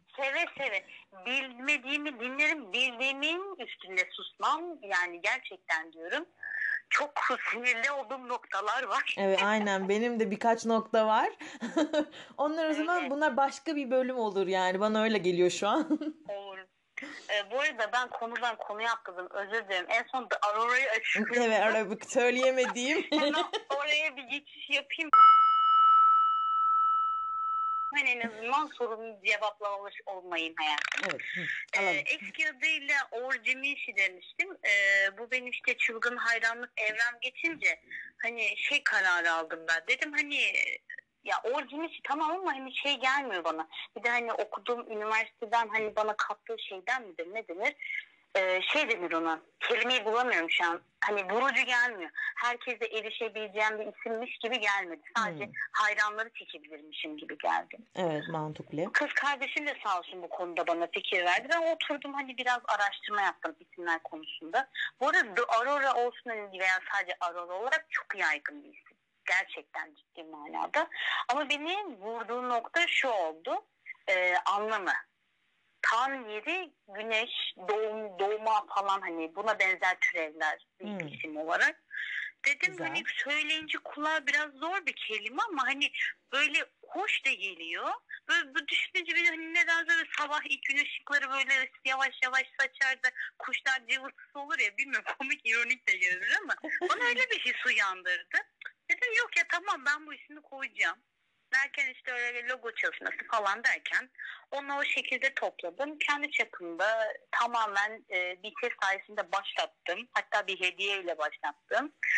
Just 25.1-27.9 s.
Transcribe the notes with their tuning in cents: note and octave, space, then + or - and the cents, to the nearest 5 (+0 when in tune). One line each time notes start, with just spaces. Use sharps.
E6 -10